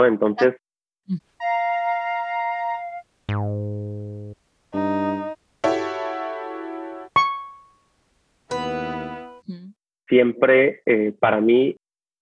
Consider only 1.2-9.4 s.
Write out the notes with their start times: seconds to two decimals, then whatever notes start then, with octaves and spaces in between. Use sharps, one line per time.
1.40 F5 A#5
3.29 G#2
4.74 G2 D#4
5.64 E4 F#4 G4 A4 C#5 E5
7.16 C#6
8.51 D#2 B3 E4 B4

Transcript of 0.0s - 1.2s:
Entonces,